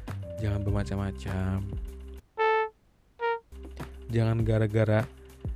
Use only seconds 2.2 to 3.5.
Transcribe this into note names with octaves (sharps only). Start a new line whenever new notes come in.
A4
A#4